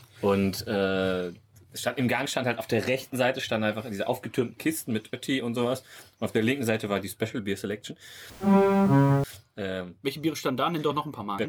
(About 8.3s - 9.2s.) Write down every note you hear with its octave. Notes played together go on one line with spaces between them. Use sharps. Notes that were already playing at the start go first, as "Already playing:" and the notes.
G3
C#3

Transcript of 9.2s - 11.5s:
Ähm, Welche Biere standen da? Nenn doch noch ein paar Marken.